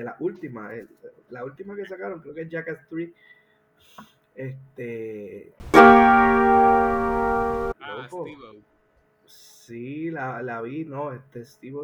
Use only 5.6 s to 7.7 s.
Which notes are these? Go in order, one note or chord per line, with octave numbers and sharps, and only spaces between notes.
A#3 G4 A#4 C#5